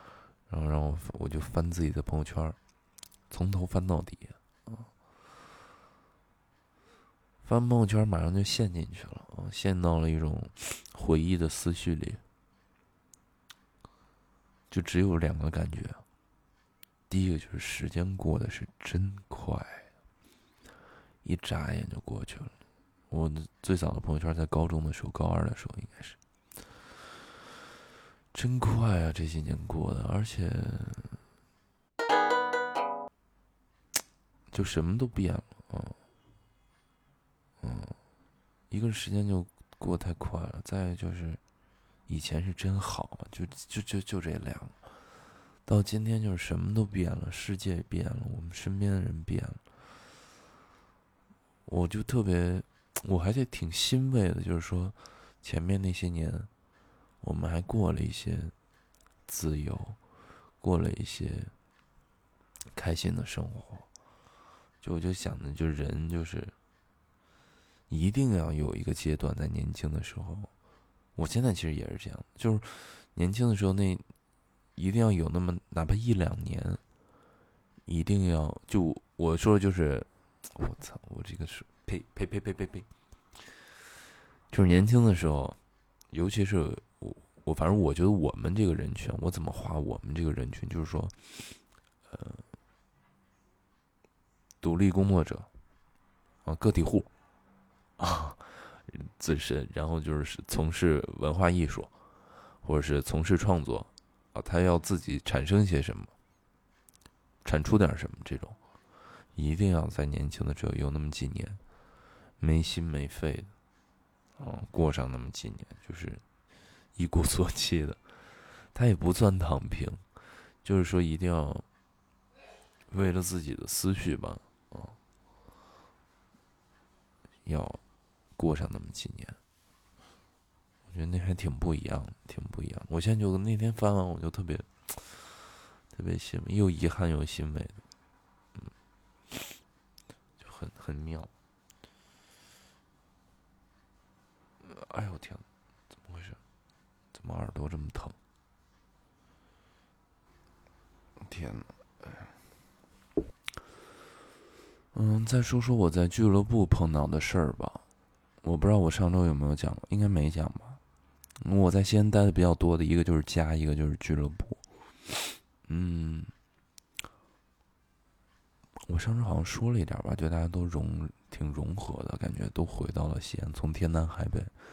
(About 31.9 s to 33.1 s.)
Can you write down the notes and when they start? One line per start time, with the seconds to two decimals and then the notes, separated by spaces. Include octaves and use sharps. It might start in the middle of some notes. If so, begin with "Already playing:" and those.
31.99 A#4
32.09 D#3 G3 B3 G#4
32.30 B4
32.53 B4
32.75 C#3 G3 B3